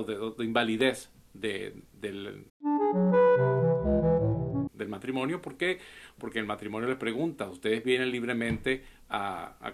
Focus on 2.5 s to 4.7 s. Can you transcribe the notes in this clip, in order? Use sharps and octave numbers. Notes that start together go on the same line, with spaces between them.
D4
G#4
F#3
B4
C3
E3
C#2
E3
A2
C3
C#4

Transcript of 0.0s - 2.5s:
o de, invalidez de, del,